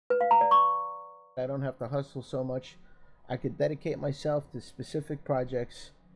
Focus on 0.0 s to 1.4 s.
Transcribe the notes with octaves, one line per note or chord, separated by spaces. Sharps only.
B4
F5
A#5
D5
C#6